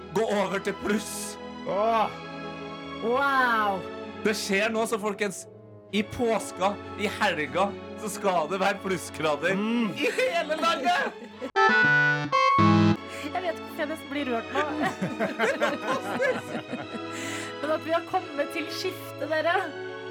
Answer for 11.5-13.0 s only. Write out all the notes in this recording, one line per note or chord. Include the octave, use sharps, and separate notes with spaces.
G4 A4
A3 B4
D3
C5 C#6
G#2 E3